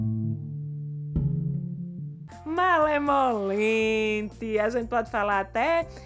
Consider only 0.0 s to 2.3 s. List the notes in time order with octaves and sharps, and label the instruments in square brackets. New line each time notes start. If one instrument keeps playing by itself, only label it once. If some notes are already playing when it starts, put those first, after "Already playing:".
Already playing: [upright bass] A2
[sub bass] D3
[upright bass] C#3 [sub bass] E3
[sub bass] F3
F3
D3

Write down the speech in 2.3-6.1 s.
malemolente. A gente pode falar até